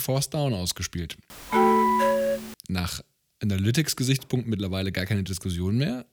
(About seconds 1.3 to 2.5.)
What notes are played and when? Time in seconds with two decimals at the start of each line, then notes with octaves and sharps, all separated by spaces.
1.53 A3 F#4 A4 G5 B5
2.00 C#5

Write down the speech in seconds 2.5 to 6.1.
Nach Analytics-Gesichtspunkt mittlerweile gar keine Diskussion mehr.